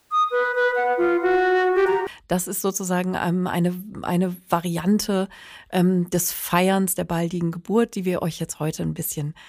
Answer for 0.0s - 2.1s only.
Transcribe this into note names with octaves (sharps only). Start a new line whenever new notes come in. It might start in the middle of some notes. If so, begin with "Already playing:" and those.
D#6
B4
B4
F#5
F4
F#4
G4
A#5